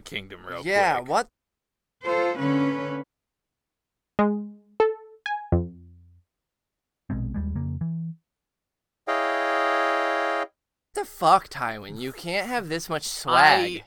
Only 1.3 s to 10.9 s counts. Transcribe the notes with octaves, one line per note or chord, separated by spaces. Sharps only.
F4 A4 C5
D3 A#3 C#4 B4
G#3
A4
G#5
F2
A#1 B2 G#3 C4
D#2 G3 G#3
F2 C#3 A#3
E3
E4 G#4 C#5 D#5 F5 G5